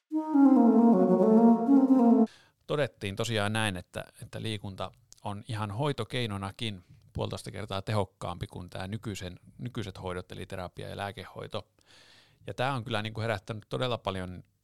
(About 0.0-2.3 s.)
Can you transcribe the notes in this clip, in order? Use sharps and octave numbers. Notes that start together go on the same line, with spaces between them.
D#4
C#4
C4
A#3
A3
A#3
F#3
F#3
F#3
A3
A#3
C#4
C4
C4
A#3
A3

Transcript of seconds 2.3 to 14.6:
todettiin tosiaan näin, että, että liikunta on ihan hoitokeinonakin puolitoista kertaa tehokkaampi kuin tämä nykyisen, nykyiset hoidot, eli terapia ja lääkehoito. Ja tämä on kyllä niin kuin herättänyt todella paljon